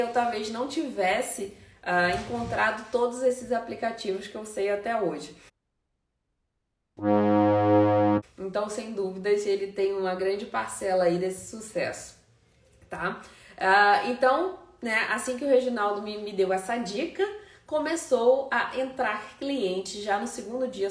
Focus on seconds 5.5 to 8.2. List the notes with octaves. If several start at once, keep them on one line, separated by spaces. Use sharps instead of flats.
G#2